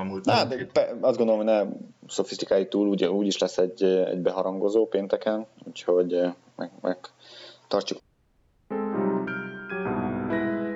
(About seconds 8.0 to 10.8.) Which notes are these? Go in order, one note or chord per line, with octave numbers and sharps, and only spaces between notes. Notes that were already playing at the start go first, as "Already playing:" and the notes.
G#3 C4 A4
C3 F#3 G3 D#4 F4 G4
F6 G6 D7
F#3 G4 G#6 D#7
C2 G#2 B2 G3
G#3 E4 B4 A#6